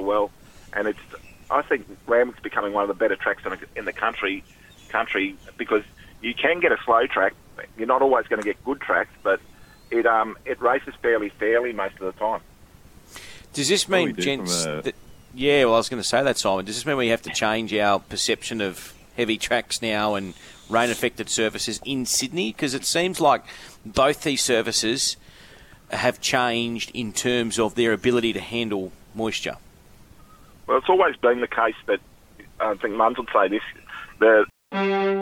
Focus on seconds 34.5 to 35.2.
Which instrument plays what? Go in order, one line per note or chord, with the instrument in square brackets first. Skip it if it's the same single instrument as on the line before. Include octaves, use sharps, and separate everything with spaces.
[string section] G3